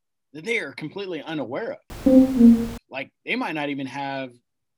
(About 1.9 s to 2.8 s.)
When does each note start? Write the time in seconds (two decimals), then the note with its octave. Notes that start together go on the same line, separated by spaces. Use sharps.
2.06 C4
2.37 A#3